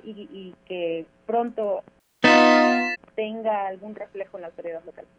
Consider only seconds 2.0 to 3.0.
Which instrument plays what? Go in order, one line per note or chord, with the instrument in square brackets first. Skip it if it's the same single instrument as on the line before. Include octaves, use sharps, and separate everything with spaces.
[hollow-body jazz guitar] B3 [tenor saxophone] D#4 [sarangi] F4 [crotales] A6 B6 E7